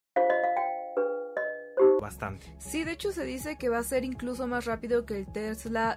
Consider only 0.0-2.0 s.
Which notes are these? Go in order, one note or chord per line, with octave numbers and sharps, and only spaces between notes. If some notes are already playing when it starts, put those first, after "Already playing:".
D4 F4 G#4 C5 F5
D#5
F5
G5
D4 G#4 B4
D#5
D#4 G4 C5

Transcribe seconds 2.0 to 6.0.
bastante. Sí, de hecho se dice que va a ser incluso más rápido que el Tesla